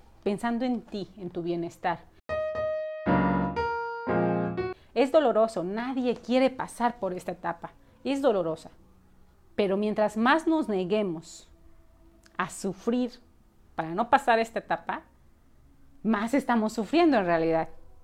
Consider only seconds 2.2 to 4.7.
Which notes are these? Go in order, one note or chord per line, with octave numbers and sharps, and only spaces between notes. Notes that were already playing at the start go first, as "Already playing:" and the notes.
D#5
D#5
C#2 C#3 F#3 A#3 D4
A#4
A#2 F3 G#3 C4
F#4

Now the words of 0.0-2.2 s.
pensando en ti, en tu bienestar.